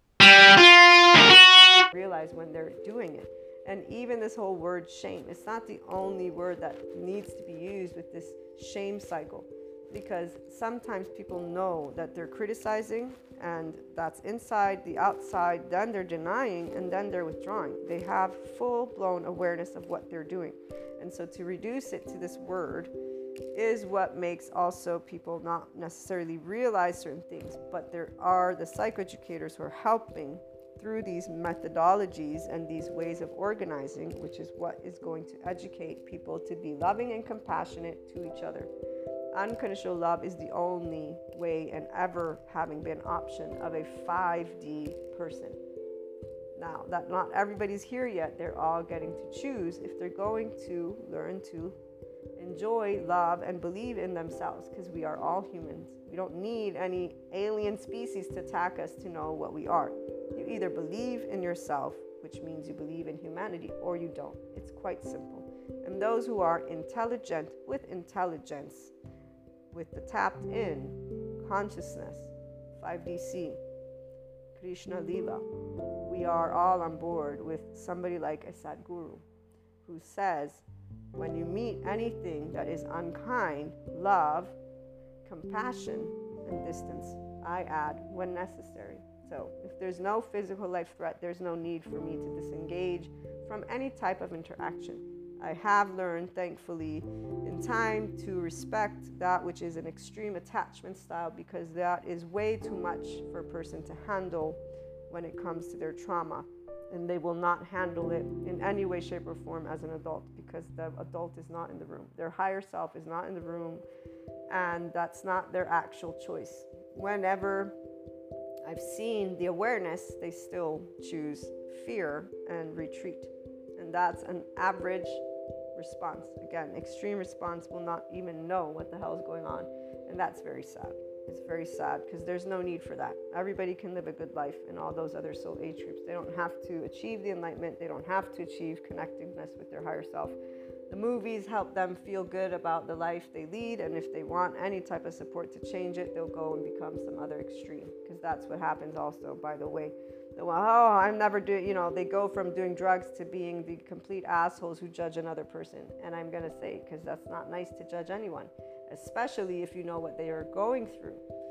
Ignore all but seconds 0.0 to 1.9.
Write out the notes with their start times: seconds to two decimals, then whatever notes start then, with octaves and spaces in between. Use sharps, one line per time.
0.21 G3
0.58 F4
1.15 D2 A#4
1.30 F#4